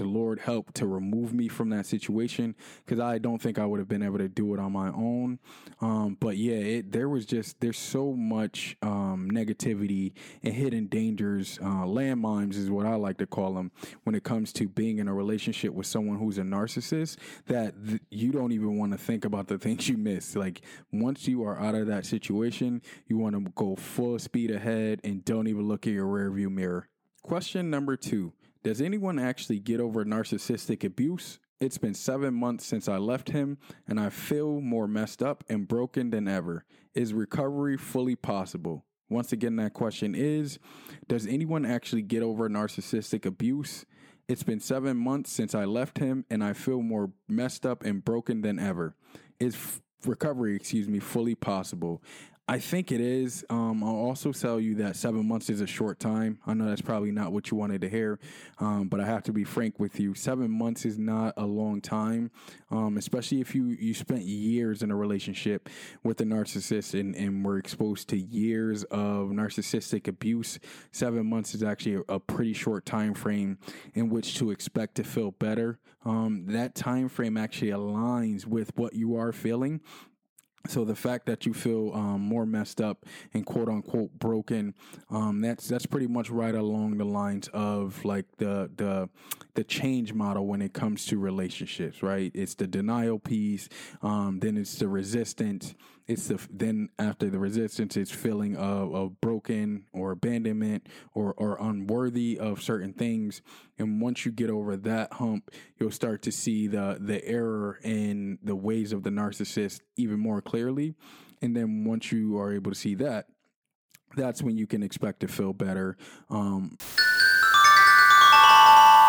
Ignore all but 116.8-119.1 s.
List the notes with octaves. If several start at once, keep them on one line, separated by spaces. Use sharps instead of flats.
F#6 A6
G6
E6
D6
A6 C#7
G6 B6
F#6 A6
F#6
D6
C#6
A5
B5
A5
B5
A5
B5